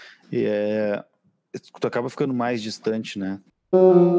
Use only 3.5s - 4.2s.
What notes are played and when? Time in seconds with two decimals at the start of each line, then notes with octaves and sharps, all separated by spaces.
3.73 F#3
3.91 F3